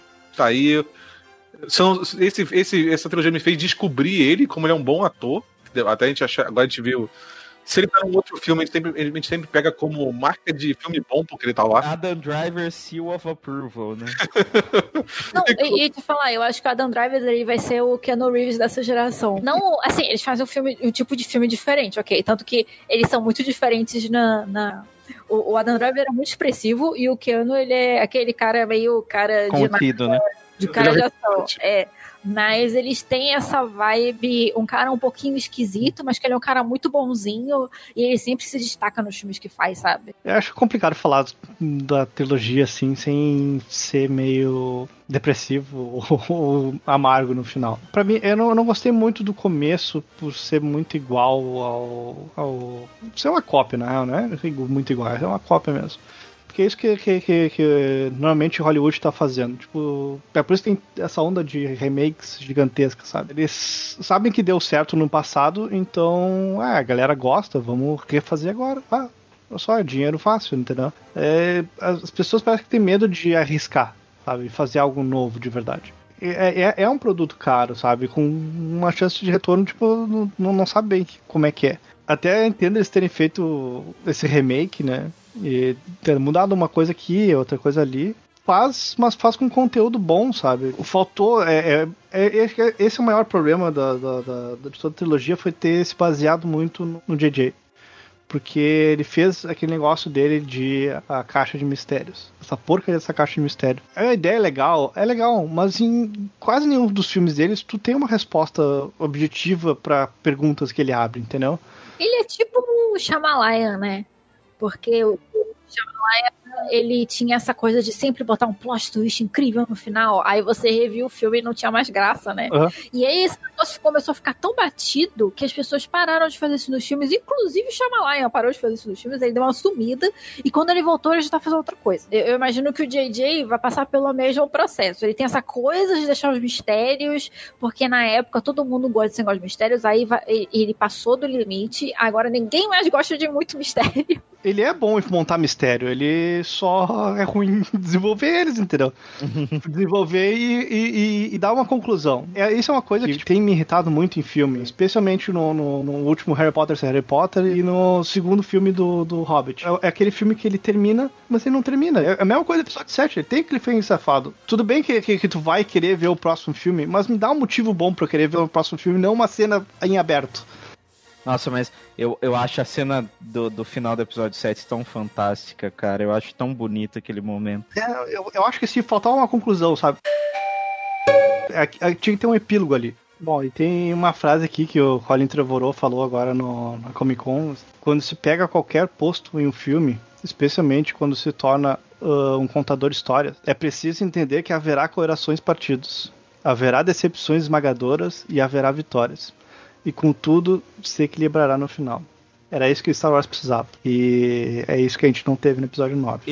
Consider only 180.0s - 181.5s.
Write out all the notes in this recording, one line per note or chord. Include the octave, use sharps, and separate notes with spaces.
D5
G5
C#5